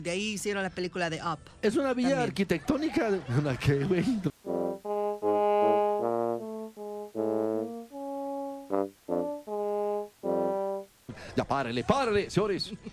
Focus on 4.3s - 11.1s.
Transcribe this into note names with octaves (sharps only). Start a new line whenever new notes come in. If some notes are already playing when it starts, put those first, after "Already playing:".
F2 G3
G#3
G#2 G#3
A2
A#2
A3
G#3
A2 G#3
A#3
C#4
G2
F2 D4
G#3
F2 G3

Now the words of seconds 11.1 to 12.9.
Ya párele, párele, señores.